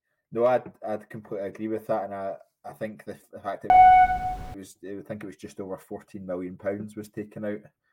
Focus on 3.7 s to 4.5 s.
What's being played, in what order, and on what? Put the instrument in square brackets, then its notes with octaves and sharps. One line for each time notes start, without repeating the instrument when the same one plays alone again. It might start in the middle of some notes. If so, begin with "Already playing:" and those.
Already playing: [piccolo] F#5